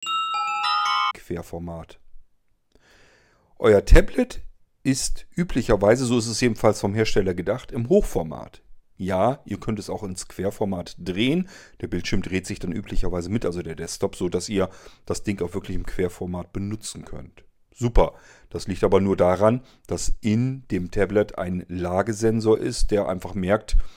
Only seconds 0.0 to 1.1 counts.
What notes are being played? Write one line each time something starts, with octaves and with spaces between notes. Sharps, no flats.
E6 F7
G#5
E7
B5 D#6 F6 A#6 B6 G7
C6 D6 A#6 B6 C#7 G7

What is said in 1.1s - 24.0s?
Querformat. Euer Tablet ist üblicherweise, so ist es jedenfalls vom Hersteller gedacht, im Hochformat. Ja, ihr könnt es auch ins Querformat drehen. Der Bildschirm dreht sich dann üblicherweise mit, also der Desktop, so dass ihr das Ding auch wirklich im Querformat benutzen könnt. Super. Das liegt aber nur daran, dass in dem Tablet ein Lagesensor ist, der einfach merkt,